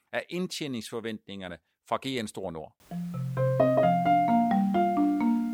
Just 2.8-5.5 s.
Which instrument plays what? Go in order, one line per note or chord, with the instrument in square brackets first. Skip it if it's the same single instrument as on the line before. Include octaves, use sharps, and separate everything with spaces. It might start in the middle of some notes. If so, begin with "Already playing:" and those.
[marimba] F3
C3
[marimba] C3 [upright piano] C5
[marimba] C4 [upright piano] D#5
[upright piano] D#5
[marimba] F3 [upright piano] F5
[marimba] D4 [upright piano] F5
[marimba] A#3 [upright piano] F5
[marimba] G3
[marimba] F4 [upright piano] F5
[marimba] D4
A#3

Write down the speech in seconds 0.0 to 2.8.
af indtjeningsforventningerne fra GN Stor Nord.